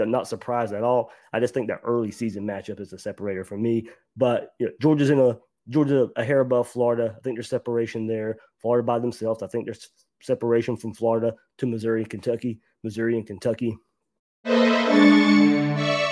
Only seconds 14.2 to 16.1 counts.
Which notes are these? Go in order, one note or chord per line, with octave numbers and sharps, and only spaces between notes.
A#3 A4 B4 C5 D#5 E5
G#3 D4 C#6 A6 C#7
D3
D5 E5 C#6 E6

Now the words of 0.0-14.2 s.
I'm not surprised at all. I just think that early season matchup is a separator for me. But you know, Georgia's in a Georgia a hair above Florida. I think there's separation there. Florida by themselves. I think there's separation from Florida to Missouri and Kentucky. Missouri and Kentucky.